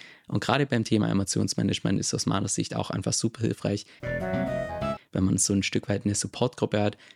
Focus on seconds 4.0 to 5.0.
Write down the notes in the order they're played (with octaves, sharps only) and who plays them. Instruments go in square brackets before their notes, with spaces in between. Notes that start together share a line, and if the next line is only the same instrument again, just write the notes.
[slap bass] E1 B2 [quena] D5
[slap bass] F#2 [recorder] F#3 [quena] E5
[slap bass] C2 C3 A#3
[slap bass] F1 [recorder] D#5
[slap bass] E2 [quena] G#5
[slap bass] C#2 G#2 [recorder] E5